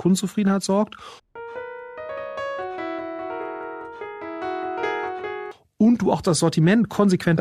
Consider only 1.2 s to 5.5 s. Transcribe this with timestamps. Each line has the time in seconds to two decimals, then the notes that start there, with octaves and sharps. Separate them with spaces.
1.35 A#4
1.56 B4
1.97 D#5
2.09 C#5
2.17 D#5
2.37 C#5
2.59 F#4
2.78 E4
2.98 E4
3.19 F#4
3.30 A#4
3.40 G#4
3.61 A#4
3.81 A#4
4.01 G#4
4.21 E4
4.42 F#4
4.63 F#4
4.78 A#4
4.83 G#4
5.03 F#4
5.19 F#4
5.24 G#4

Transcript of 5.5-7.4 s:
und du auch das Sortiment konsequent